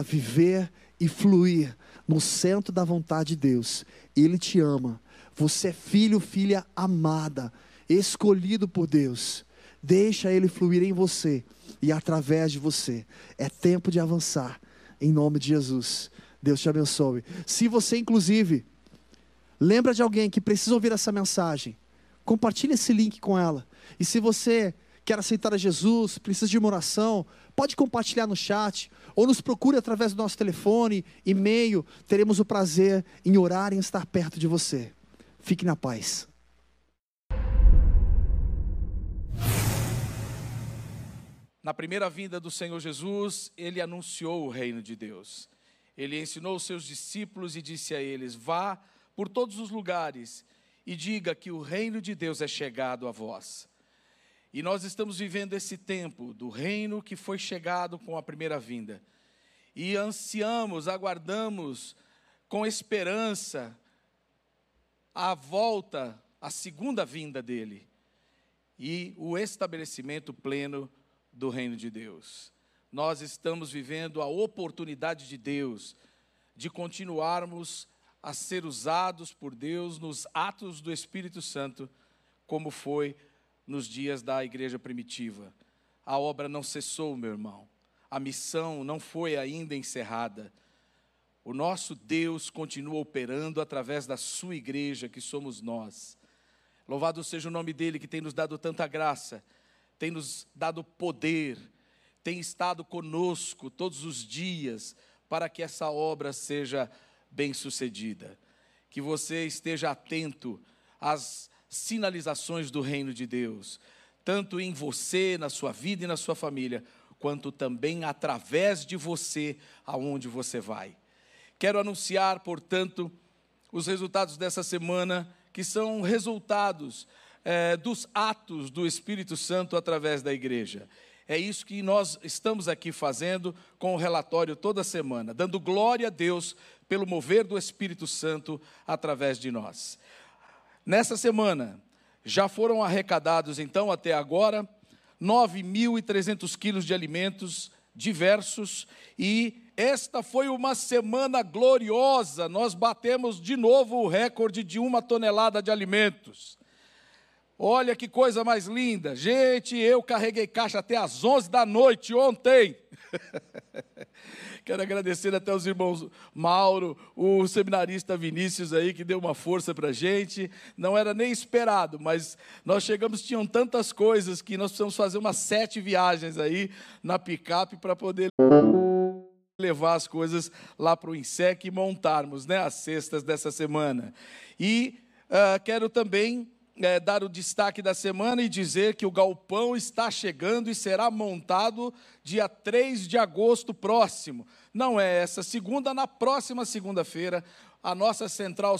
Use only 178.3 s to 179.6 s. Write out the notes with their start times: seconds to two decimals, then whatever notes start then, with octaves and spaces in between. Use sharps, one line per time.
178.39 C3
178.50 D3
178.61 A2
178.73 F#3